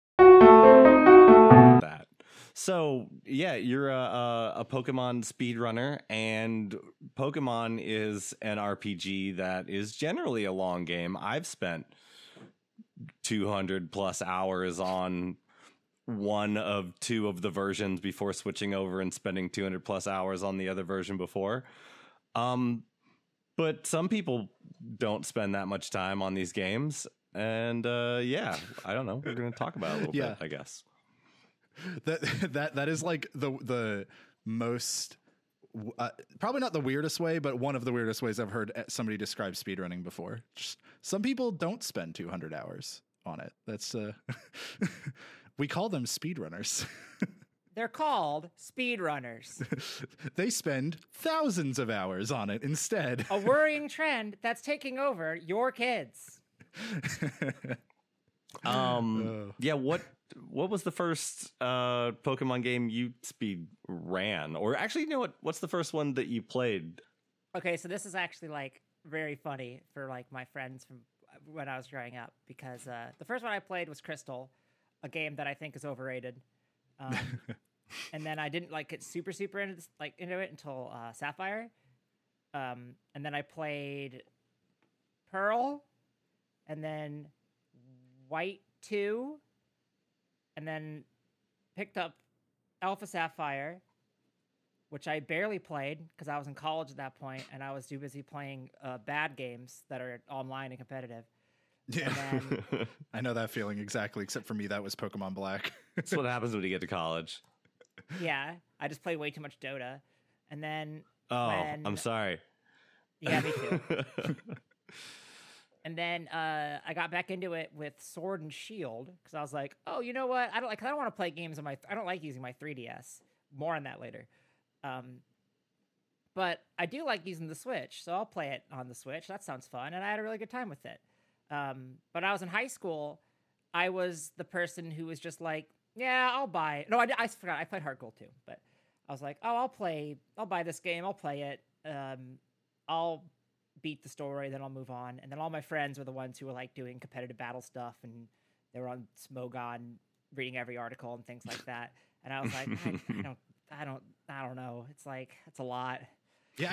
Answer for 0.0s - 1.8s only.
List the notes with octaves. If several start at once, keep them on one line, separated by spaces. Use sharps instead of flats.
F#4
A3
C4
D#4
F#4
A3
B2